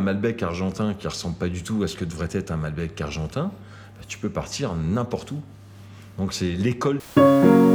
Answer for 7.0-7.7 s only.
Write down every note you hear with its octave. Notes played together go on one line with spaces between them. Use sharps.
C#3 C#5
F#3 A#3